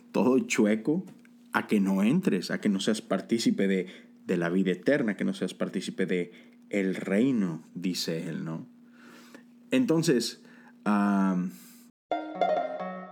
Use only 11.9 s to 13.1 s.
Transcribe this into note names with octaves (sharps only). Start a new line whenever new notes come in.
D#4 F5
F#3
F5
D#5
C4 F5
F#3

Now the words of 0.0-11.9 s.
todo chueco a que no entres, a que no seas partícipe de, de la vida eterna, que no seas partícipe de el reino, dice él, ¿no? Entonces, en